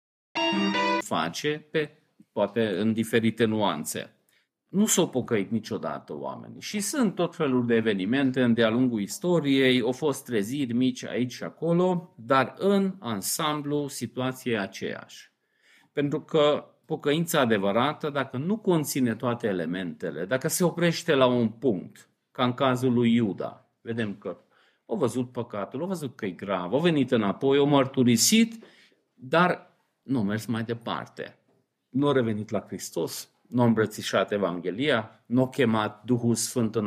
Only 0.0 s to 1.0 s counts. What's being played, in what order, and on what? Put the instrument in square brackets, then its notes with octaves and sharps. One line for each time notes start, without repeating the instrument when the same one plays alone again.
[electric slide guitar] E4 E5 [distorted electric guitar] A#5
[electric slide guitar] G3 D#4 G4
[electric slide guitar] E4 D5 [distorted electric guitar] B4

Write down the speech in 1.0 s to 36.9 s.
face, pe, poate în diferite nuanțe. Nu s-au pocăit niciodată oamenii și sunt tot felul de evenimente de-a lungul istoriei, au fost treziri mici aici și acolo, dar în ansamblu situația e aceeași. Pentru că pocăința adevărată, dacă nu conține toate elementele, dacă se oprește la un punct, ca în cazul lui Iuda, vedem că au văzut păcatul, au văzut că e grav, au venit înapoi, au mărturisit, dar nu au mers mai departe. Nu au revenit la Hristos, nu au îmbrățișat Evanghelia, nu au chemat Duhul Sfânt în